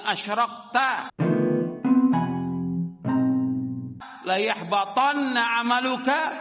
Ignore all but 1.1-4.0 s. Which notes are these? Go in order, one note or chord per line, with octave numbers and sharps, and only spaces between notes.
D3 D#3 F3 A3 B3
B3 C4
F2 C3 F3 F#5 G#5 B5
B1 G#2 C4 A#5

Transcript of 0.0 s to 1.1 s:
asyrakta